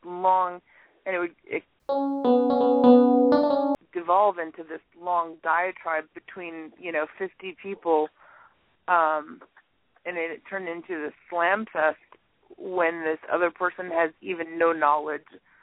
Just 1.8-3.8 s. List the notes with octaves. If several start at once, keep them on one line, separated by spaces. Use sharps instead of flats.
C#4
B3
C#4
B3
B3
D4
D4
C#4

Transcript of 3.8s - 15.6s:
devolve into this long diatribe between you know 50 people, um, and it, it turned into this slam fest when this other person has even no knowledge